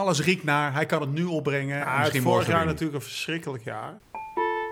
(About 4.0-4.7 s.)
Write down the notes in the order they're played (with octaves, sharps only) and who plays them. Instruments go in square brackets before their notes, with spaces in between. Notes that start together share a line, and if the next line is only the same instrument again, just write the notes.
[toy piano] A5
[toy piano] F4 [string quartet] A4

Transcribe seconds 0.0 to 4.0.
Alles riekt naar, hij kan het nu opbrengen. Ja, vorig jaar natuurlijk een verschrikkelijk jaar.